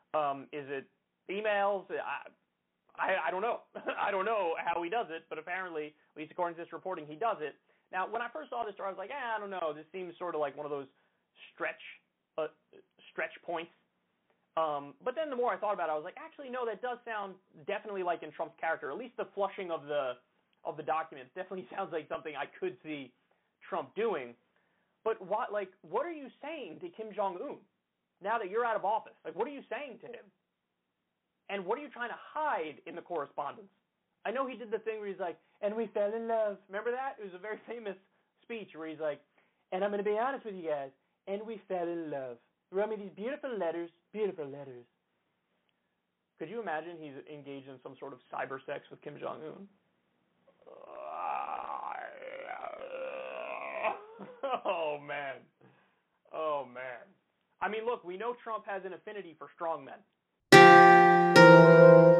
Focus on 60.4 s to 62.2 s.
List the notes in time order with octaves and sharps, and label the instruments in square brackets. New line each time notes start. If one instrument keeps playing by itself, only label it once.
[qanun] F3 G4
[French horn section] E3 C5 [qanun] A#4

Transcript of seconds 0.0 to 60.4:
Um, is it emails? I, I, I don't know. I don't know how he does it, but apparently, at least according to this reporting, he does it. Now, when I first saw this story, I was like, eh, I don't know. This seems sort of like one of those stretch uh, stretch points. Um, but then the more I thought about it, I was like, actually, no, that does sound definitely like in Trump's character. At least the flushing of the of the documents definitely sounds like something I could see Trump doing. But what, like, what are you saying to Kim Jong Un? now that you're out of office? Like, what are you saying to him? And what are you trying to hide in the correspondence? I know he did the thing where he's like, and we fell in love. Remember that? It was a very famous speech where he's like, and I'm going to be honest with you guys, and we fell in love. He wrote me these beautiful letters, beautiful letters. Could you imagine he's engaged in some sort of cyber sex with Kim Jong-un? Uh, oh, man. Oh, man. I mean, look, we know Trump has an affinity for strong men,